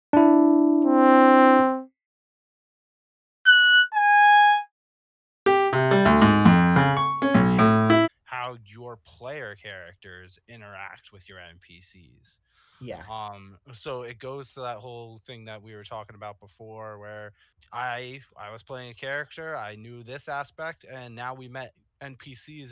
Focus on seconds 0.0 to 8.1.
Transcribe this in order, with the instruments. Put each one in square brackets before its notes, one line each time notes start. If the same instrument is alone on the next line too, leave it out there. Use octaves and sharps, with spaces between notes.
[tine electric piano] D4 E4
[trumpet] C4
[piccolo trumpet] F#6
G#5
[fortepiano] G4
C3
G3
D2
G#2
F2
C#3
C#6
C#4
B1
A2
E4